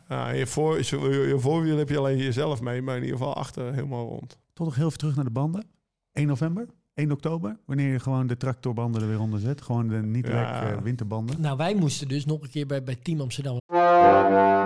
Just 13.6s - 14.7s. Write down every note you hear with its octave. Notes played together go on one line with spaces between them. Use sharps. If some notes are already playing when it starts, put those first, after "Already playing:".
F3
G2
G2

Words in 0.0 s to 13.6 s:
Ja, je, voor, je, je voorwiel heb je alleen jezelf mee, maar in ieder geval achter helemaal rond. Toch nog heel even terug naar de banden. 1 november, 1 oktober. Wanneer je gewoon de tractorbanden er weer onder zet. Gewoon de niet Ja. lek eh, winterbanden. Nou, wij moesten dus nog een keer bij, bij Team Amsterdam.